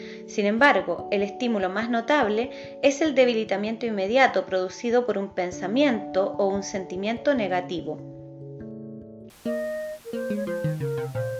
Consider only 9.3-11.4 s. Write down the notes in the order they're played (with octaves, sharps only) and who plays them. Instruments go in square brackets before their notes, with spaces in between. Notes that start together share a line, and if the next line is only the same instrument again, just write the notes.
[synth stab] A#3 [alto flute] D#5
[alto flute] A#4
[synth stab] A#3 [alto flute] C5
[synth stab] G#3
[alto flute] C#5
[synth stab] F3 [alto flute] C5
[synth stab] D#3
[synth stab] C#3 [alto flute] A#4
[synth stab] C3
[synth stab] A#2 [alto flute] C5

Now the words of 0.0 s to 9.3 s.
Sin embargo, el estímulo más notable es el debilitamiento inmediato producido por un pensamiento o un sentimiento negativo.